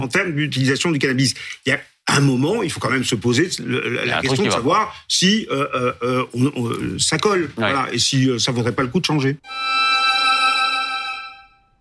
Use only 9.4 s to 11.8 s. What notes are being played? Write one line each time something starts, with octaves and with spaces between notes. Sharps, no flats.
G5 E6